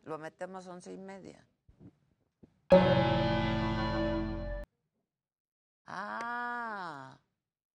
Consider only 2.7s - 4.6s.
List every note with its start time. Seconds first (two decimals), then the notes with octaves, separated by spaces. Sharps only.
2.72 F1 A2 E3 F#3 D5 G#5